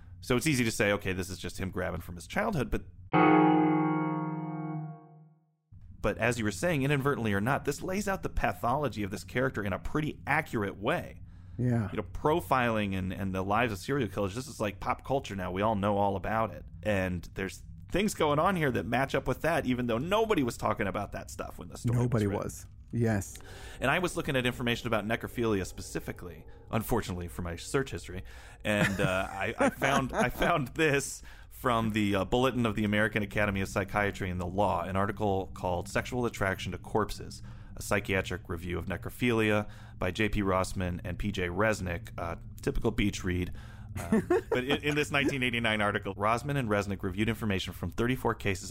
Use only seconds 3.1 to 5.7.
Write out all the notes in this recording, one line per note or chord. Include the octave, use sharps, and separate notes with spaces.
D#3 F3 F#4 G#4